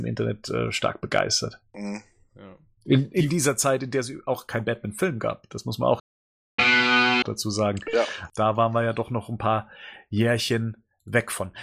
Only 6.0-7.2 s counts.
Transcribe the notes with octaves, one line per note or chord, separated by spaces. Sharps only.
B2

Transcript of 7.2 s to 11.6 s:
dazu sagen. Ja. Da waren wir ja doch noch ein paar Jährchen weg von.